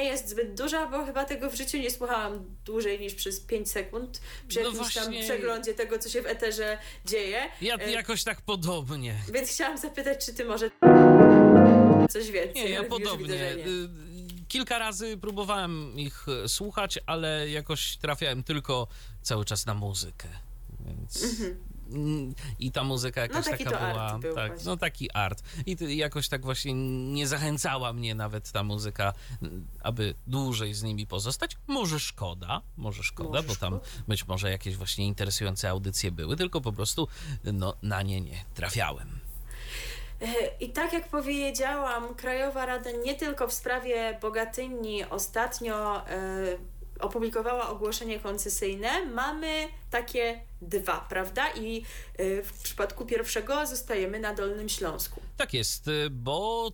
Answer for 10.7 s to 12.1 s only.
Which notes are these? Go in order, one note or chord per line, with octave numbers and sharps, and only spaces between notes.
D#3 F#3 B3 F4
D#3 G#3 B3
G#2 F3 A#3 F4
D#3 A#3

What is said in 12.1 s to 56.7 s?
coś więcej? Nie, ja podobnie. Widzę, nie. Y, kilka razy próbowałem ich słuchać, ale jakoś trafiałem tylko cały czas na muzykę. Więc mhm. I ta muzyka jakaś no, taka była. tak, no taki art. I jakoś tak właśnie nie zachęcała mnie nawet ta muzyka, aby dłużej z nimi pozostać. Może szkoda, może szkoda, może bo tam być może jakieś właśnie interesujące audycje były, tylko po prostu no, na nie nie trafiałem. E, I tak jak powiedziałam, Krajowa Rada nie tylko w sprawie Bogatyni ostatnio. Yy, opublikowała ogłoszenie koncesyjne, mamy takie dwa, prawda? I y, w przypadku pierwszego zostajemy na Dolnym Śląsku. Tak jest, y, bo